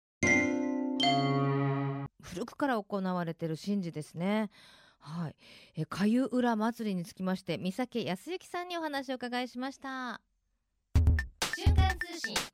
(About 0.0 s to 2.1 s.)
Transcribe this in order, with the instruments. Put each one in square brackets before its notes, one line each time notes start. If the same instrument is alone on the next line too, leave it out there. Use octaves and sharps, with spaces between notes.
[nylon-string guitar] C4 D4 F4 [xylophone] B6 C7
[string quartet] C#3 [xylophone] F5 G7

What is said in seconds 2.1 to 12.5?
古くから行われている神事ですね。はい、えかゆ浦祭りにつきまして三崎康之さんにお話を伺いしました。瞬間通信